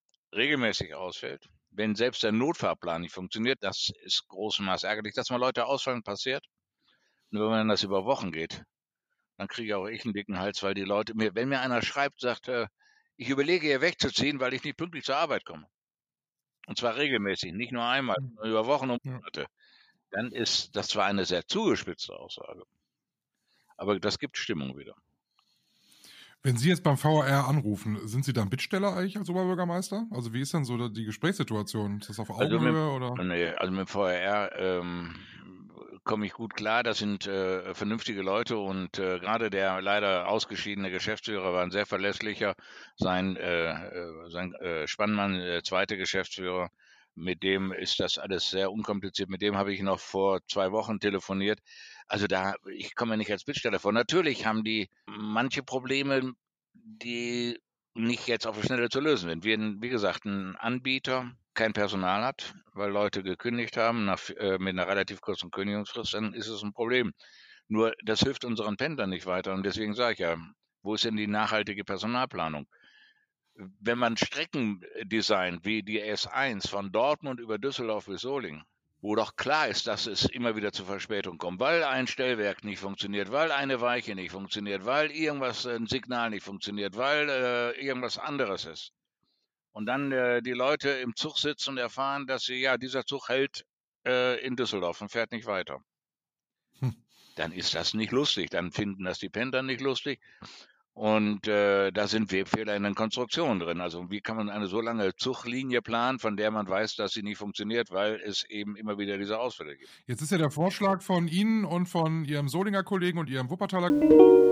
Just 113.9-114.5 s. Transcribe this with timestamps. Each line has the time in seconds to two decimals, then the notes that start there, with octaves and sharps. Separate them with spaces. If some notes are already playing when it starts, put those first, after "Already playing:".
Already playing: D4 B4
114.02 D#4
114.11 A#4
114.19 F#4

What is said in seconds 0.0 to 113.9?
regelmäßig ausfällt, wenn selbst der Notfahrplan nicht funktioniert, das ist großem Maß ärgerlich, dass mal Leute ausfallen, passiert. Nur wenn das über Wochen geht, dann kriege auch ich einen dicken Hals, weil die Leute mir, wenn mir einer schreibt, sagt, äh, ich überlege hier wegzuziehen, weil ich nicht pünktlich zur Arbeit komme. Und zwar regelmäßig, nicht nur einmal, sondern hm. über Wochen und Monate. Dann ist das zwar eine sehr zugespitzte Aussage, aber das gibt Stimmung wieder. Wenn Sie jetzt beim VR anrufen, sind Sie dann Bittsteller eigentlich als Oberbürgermeister? Also wie ist denn so die Gesprächssituation? Ist das auf Augenhöhe also mit, oder? Nee, also mit VR ähm, komme ich gut klar. Das sind äh, vernünftige Leute und äh, gerade der leider ausgeschiedene Geschäftsführer war ein sehr verlässlicher. Sein, äh, äh sein äh, Spannmann, der zweite Geschäftsführer, mit dem ist das alles sehr unkompliziert. Mit dem habe ich noch vor zwei Wochen telefoniert. Also da, ich komme nicht als Bittsteller vor. Natürlich haben die manche Probleme, die nicht jetzt auf die Schnelle zu lösen sind. Wir, wie gesagt, ein Anbieter, kein Personal hat, weil Leute gekündigt haben nach, äh, mit einer relativ kurzen Kündigungsfrist, dann ist es ein Problem. Nur das hilft unseren Pendlern nicht weiter und deswegen sage ich ja, wo ist denn die nachhaltige Personalplanung? Wenn man Strecken designt, wie die S1 von Dortmund über Düsseldorf bis Solingen, wo doch klar ist, dass es immer wieder zu Verspätung kommt, weil ein Stellwerk nicht funktioniert, weil eine Weiche nicht funktioniert, weil irgendwas, ein Signal nicht funktioniert, weil äh, irgendwas anderes ist und dann äh, die Leute im Zug sitzen und erfahren, dass sie, ja, dieser Zug hält äh, in Düsseldorf und fährt nicht weiter. Hm. Dann ist das nicht lustig, dann finden das die Pendler nicht lustig. Und äh, da sind Webfehler in den Konstruktionen drin. Also wie kann man eine so lange Zuglinie planen, von der man weiß, dass sie nicht funktioniert, weil es eben immer wieder diese Ausfälle gibt. Jetzt ist ja der Vorschlag von Ihnen und von Ihrem Solinger Kollegen und Ihrem Wuppertaler